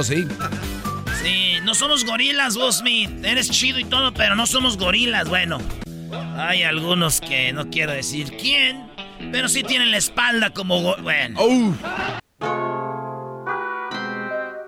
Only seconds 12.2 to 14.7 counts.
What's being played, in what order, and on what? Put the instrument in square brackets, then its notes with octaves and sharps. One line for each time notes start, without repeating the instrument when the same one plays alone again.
[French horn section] C3 [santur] G#3 F4 G#4 [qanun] A3 A4 C#5
[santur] F#4 G4 A#4 [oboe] B4
[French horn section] B2 G#3 [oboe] C4 [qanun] B5 C6
[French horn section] D#5